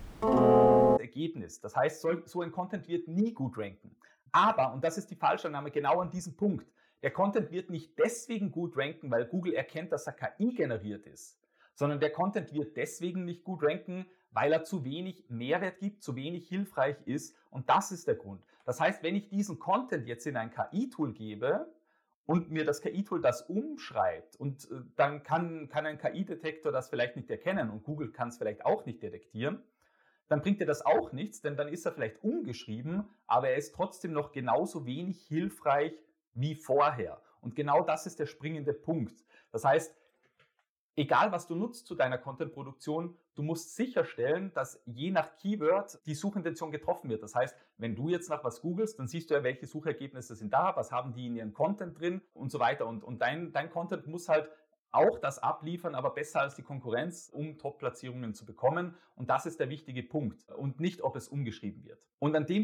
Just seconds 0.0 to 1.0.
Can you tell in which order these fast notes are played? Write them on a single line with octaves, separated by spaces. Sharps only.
A3 C4 B2 G#3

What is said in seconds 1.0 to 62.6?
Ergebnis. Das heißt, so, ein Content wird nie gut ranken. Aber, und das ist die Falschannahme genau an diesem Punkt, der Content wird nicht deswegen gut ranken, weil Google erkennt, dass er KI generiert ist, sondern der Content wird deswegen nicht gut ranken, weil er zu wenig Mehrwert gibt, zu wenig hilfreich ist. Und das ist der Grund. Das heißt, wenn ich diesen Content jetzt in ein KI-Tool gebe und mir das KI-Tool das umschreibt und äh, dann kann, kann ein KI-Detektor das vielleicht nicht erkennen und Google kann es vielleicht auch nicht detektieren, dann bringt er das auch nichts, denn dann ist er vielleicht umgeschrieben, aber er ist trotzdem noch genauso wenig hilfreich wie vorher. Und genau das ist der springende Punkt. Das heißt, egal was du nutzt zu deiner Content-Produktion, du musst sicherstellen, dass je nach Keyword die Suchintention getroffen wird. Das heißt, wenn du jetzt nach was googelst, dann siehst du ja, welche Suchergebnisse sind da, was haben die in ihrem Content drin und so weiter. Und, und dein, dein Content muss halt auch das abliefern, aber besser als die Konkurrenz, um Top-Platzierungen zu bekommen. Und das ist der wichtige Punkt und nicht, ob es umgeschrieben wird. Und an dem